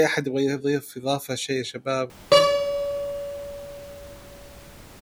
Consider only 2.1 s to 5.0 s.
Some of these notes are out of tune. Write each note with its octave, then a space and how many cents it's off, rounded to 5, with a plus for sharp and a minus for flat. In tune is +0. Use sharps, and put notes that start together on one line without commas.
C#5 +45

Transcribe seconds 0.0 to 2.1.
أحد يبغى يضيف إضافة شيء يا شباب